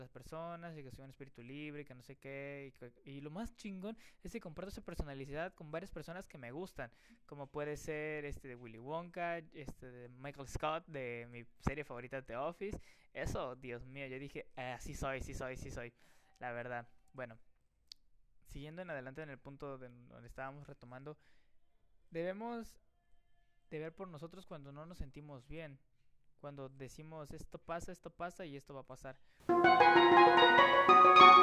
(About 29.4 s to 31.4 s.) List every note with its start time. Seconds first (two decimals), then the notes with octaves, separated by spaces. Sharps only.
29.49 F4
29.64 F4 F#5
29.80 B4 G#5
29.96 F4 A#5
30.12 F4
30.17 G#5
30.27 B4
30.37 B4 A#5
30.58 C#5 B5
30.73 C#5
30.89 F#4 D#6
31.05 C#5
31.16 D#6
31.20 F#4 C#6